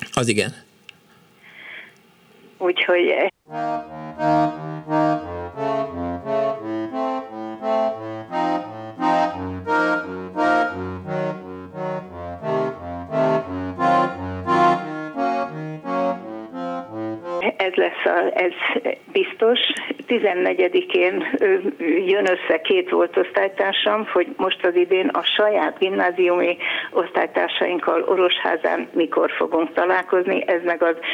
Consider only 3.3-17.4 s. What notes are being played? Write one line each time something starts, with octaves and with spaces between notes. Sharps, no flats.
D#3 A#3 D#4
D#2
D#3 A#3 D#4
D#2
D#3 A#3 D#4
F2
C#3 A3
F2
C#3 A3
A2
A3 C4
A2
A3 C4
A2
F3 C4 D#4
A2
F3 C4 D#4
F#2
F3 A#3 D#4 A#4
F#2
F3 A#3 D#4 A#4
F#2
D#3 F#3
F#2
D#3 F#3
F2
C3 D#3 A3
F2
C3 D#3 A3
F#2
D#3 F#3 C4 F4
F#2
D#3 F#3 C4 F4
D#3
F#3 A#3 C#4
D#3
F#3 A#3 C#4
A2
F3 C4
A2
F3 C4